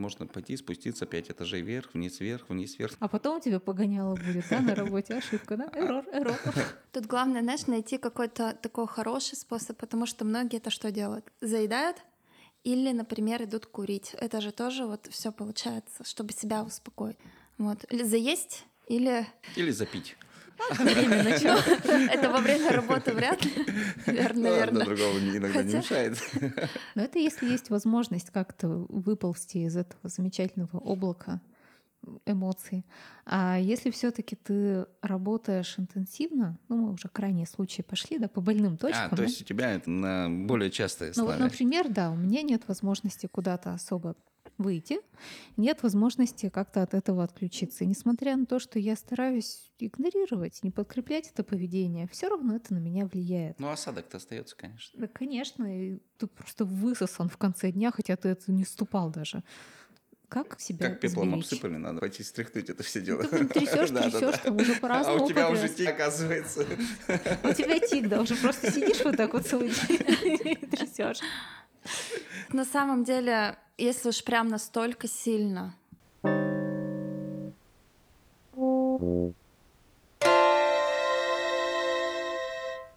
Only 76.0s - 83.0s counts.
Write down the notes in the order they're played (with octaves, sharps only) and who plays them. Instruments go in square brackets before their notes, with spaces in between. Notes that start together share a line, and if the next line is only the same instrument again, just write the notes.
[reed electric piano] D3 G3 D#4 C5 C#5 A6
[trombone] C4
F2
[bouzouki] D4 F4 [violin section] C5 E5 A#6